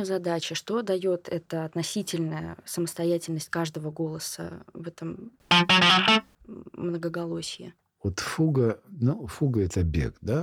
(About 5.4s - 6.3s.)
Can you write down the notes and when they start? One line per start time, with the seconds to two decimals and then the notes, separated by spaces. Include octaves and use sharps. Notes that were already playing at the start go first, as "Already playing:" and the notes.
5.52 F3
5.70 F#3
5.82 F3
5.89 F#3
6.08 A3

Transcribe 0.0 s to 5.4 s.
задачи? Что дает эта относительная самостоятельность каждого голоса в этом